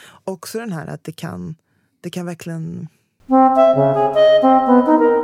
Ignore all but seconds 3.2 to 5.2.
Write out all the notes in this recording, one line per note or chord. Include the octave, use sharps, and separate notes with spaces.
C4
E5
C#3
G#4
D#5
C4
B3
D#4
A#4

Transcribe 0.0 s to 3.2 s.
också den här att det kan, det kan verkligen